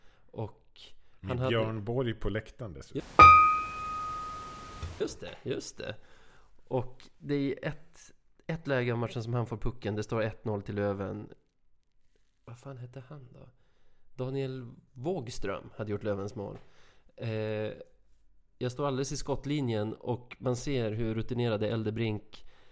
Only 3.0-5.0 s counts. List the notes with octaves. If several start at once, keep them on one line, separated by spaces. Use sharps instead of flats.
D#6 D7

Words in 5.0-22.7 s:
Just det, just det. Och det är ett, ett läge av matchen som han får pucken. Det står 1-0 till Löven. Vad fan hette han då? Daniel Wågström hade gjort Lövens mål. Eh, jag står alldeles i skottlinjen och man ser hur rutinerade Eldebrink